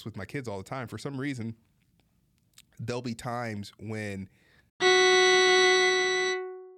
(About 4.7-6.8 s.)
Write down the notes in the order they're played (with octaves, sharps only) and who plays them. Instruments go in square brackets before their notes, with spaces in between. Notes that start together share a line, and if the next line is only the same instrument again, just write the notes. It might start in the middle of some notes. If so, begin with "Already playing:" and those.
[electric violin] F#4 B6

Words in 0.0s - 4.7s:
with my kids all the time. For some reason, there'll be times when